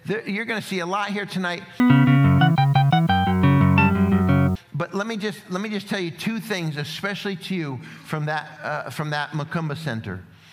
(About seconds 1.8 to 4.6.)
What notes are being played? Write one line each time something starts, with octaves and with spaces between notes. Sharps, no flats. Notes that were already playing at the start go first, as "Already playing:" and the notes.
Already playing: B3
C#3
C#3
F#2
E3 F#5
C#3 G5
C#3 G5
E3 F#5
F#2 G5
F#2
C#3
F#2
G3 A5
F#2
F#2
C#3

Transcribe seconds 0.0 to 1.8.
you're going to see a lot here tonight,